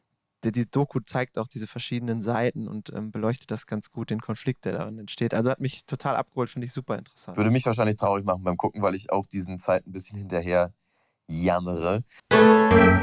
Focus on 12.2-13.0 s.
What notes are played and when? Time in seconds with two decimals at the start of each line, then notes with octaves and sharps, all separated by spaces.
12.31 A3 G#4 A4 B4 C#5
12.71 F#2 A#3 E5 G5